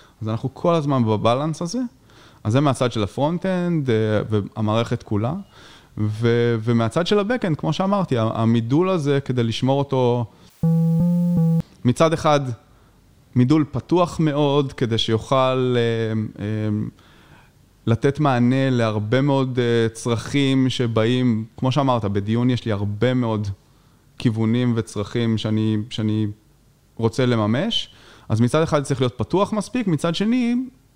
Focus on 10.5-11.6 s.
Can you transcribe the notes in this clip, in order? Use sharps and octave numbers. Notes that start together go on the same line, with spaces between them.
E3
F3
E3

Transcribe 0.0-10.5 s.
אז אנחנו כל הזמן ב balance הזה. אז זה מהצד של ה front-end אה, והמערכת כולה. ו, ומהצד של ה-Backend, כמו שאמרתי, המידול הזה, כדי לשמור אותו